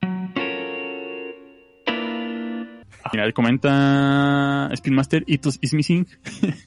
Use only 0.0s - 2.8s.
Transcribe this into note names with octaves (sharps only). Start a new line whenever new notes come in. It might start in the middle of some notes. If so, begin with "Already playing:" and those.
F#3
C#4 F4 F#4 A4 A#4 C#5
A#3 D4 E4 F4 A#4 B4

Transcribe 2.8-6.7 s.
mira, comenta Spin Master Itos is missing.